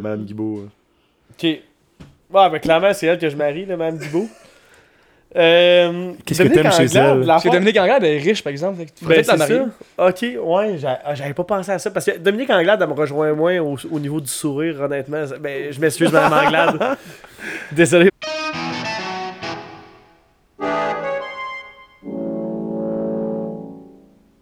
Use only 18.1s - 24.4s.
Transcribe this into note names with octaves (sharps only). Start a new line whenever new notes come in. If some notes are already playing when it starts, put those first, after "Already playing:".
D#4 D#5
E2 E3
B2 A4
E5 A5
F#3
E3 G#3
E3 A3 D4 G4 G#4
C#5
C6
A2 E3 F#3 G3 A3 C#4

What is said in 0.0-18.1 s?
Madame Guibault. Ok. Ouais, mais clairement, c'est elle que je marie, là, Mme. Euh, Qu'est-ce que Dominique t'aimes chez Anglade, elle? la Parce que fois- Dominique Anglade est riche, par exemple. Fait que tu Ben, pourrais peut-être la c'est marier. ça. Ok, ouais, j'a- ah, j'avais pas pensé à ça. Parce que Dominique Anglade, elle me rejoint moins au, au niveau du sourire, honnêtement. Ben, je m'excuse, Mme Anglade. Désolé,